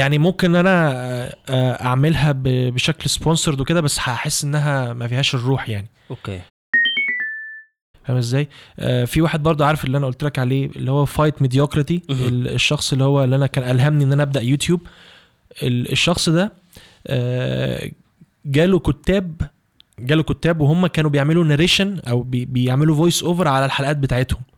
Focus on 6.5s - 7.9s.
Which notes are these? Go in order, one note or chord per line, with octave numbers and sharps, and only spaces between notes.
A#6
G7
C#7
B6
A6